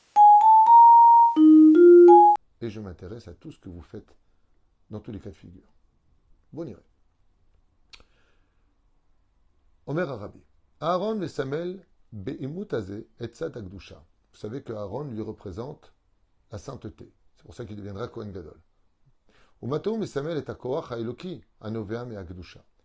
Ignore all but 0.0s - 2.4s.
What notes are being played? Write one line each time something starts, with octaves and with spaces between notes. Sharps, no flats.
G#5
A5
A#5
D#4
F4
G#5